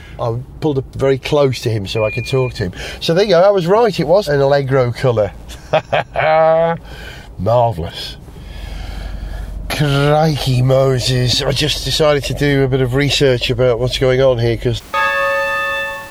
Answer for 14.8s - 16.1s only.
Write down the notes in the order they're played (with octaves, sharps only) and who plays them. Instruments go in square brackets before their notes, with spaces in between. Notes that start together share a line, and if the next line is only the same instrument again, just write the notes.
[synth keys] C#5 [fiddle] A5 [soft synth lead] D#6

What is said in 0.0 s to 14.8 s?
I pulled up very close to him so I could talk to him. So there you go. I was right. It was an Allegro colour. Marvellous. Crikey Moses. I just decided to do a bit of research about what's going on here because